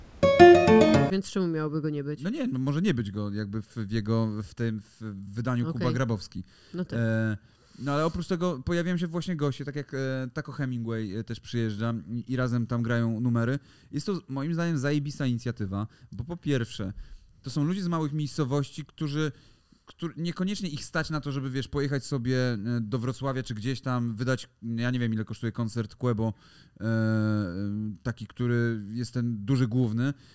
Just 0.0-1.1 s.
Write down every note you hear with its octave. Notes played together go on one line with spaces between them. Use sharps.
C#5
F4
D#5
A3
D#4
C#3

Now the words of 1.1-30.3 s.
więc czemu miałoby go nie być? No nie, no może nie być go jakby w, w jego, w tym w wydaniu Kuba Okej. Grabowski. No tak. E, no ale oprócz tego pojawiają się właśnie goście, tak jak e, Taco Hemingway e, też przyjeżdża i, i razem tam grają numery. Jest to moim zdaniem zajebista inicjatywa, bo po pierwsze, to są ludzie z małych miejscowości, którzy niekoniecznie ich stać na to, żeby wiesz, pojechać sobie e, do Wrocławia czy gdzieś tam, wydać, ja nie wiem ile kosztuje koncert Quebo, e, e, taki, który jest ten duży główny,